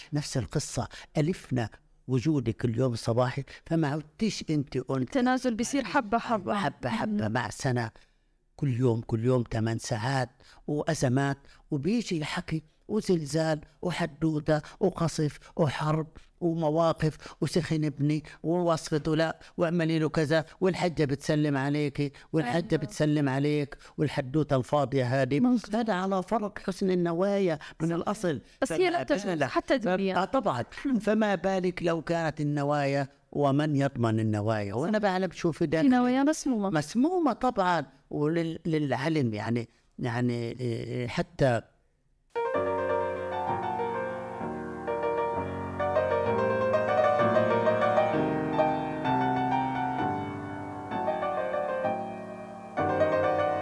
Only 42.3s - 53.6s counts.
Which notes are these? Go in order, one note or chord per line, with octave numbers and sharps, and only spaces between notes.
A#4
C5
F#2 F#3 A#4 D5
A#4 D5
C5
A#4 D5
C5
C5
F#5 A5
A#1 A#2 F#3 G5 A#5
F#5 A5
A#4
C5
D#2 D#3 F#3
A#4 D5
A#4 D5
A#4 D5
F#1 F#2 F#3
D5 F#5
C5 D#5
A#4 D5
A1 A2 G3 A#4
C5
C5
C5
C5 D#5
D5 F#5
D#5
D5 F#5
A#1 A2 F#3 D5 F#5
C5 D#5
A#4 D5
C5 D#5
D5 F#5
D#5 G5
D2 C3 D#3 G3
A5
D#5 G5
C2 C3 G3 F#5 A5
F#5 A5
F#5 A5
G5 A#5
F#5 A5
A1 G2 D3 G3 F#5 A5
A1 A2 F#3 F#5 A5
D#5 G5
D5 F#5
C5 D#5
D5 F#5
C5
A1 A2 F#3 D#5 G5
G1 F#2 D#3 G3 D5 F#5
C5
C5 D#5
C5 D#5
D5 F#5
D5 F#5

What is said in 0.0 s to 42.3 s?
نفس القصة. ألفنا وجودك اليوم الصباحي فما عدتش أنت أنت. التنازل بيصير حبة حبة. حبة حبة مع سنة. كل يوم كل يوم ثمان ساعات وأزمات. وبيجي الحكي وزلزال وحدوته وقصف وحرب ومواقف وسخن ابني ووصفته لا واعملي له كذا والحجة بتسلم عليك والحجة بتسلم عليك والحدوتة الفاضية هذه. هذا على فرق حسن النوايا من الأصل. بس هي لا تجوز حتى دينيا آه طبعا. فما بالك لو كانت النوايا ومن يضمن النوايا؟ وأنا بعلم شو في داخل نوايا مسمومة. مسمومة طبعا وللعلم يعني يعني إيه، حتى